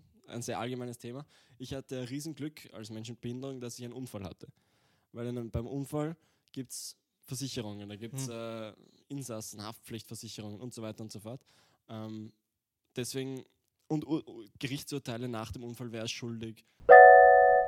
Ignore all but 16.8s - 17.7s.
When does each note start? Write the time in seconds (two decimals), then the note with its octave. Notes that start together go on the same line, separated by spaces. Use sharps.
16.89 B4 C#5 E5 F#5 D#6 A6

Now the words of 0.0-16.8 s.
ein sehr allgemeines Thema. Ich hatte Riesenglück als Mensch mit Behinderung, dass ich einen Unfall hatte. Weil in, beim Unfall gibt es Versicherungen, da gibt es hm. äh, Insassen, Haftpflichtversicherungen und so weiter und so fort. Ähm, deswegen, und uh, Gerichtsurteile nach dem Unfall, wer ist schuldig,